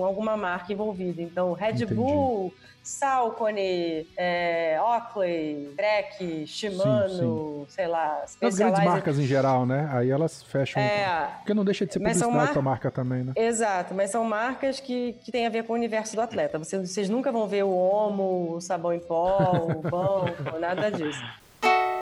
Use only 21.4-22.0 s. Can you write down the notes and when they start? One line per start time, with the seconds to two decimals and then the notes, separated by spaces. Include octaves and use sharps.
21.63 F#4 A4 D#5 E5